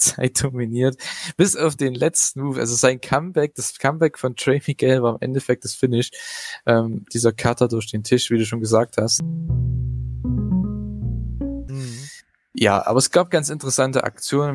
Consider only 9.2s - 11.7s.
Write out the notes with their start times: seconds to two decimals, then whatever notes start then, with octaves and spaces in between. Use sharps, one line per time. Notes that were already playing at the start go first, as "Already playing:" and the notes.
Already playing: C#3 E3
9.48 C#2 B2
10.24 C#2 B2 B3
10.38 G#3
10.51 F#3
10.64 G#3
11.02 A#1 A#2
11.41 C#4